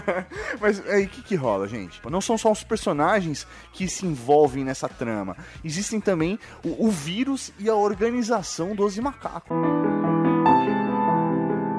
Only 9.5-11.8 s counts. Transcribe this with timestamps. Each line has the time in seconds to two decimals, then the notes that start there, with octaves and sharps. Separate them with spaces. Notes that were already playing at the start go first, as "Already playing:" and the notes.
Already playing: E3 B3
9.63 D4
9.84 G#3
10.04 E3
10.25 B3
10.46 C3 A5
10.67 G#3
10.87 B3
11.08 E3
11.29 C3
11.50 G#3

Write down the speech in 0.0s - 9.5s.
Mas aí o que, que rola, gente? Não são só os personagens que se envolvem nessa trama. Existem também o, o vírus e a organização dos macacos.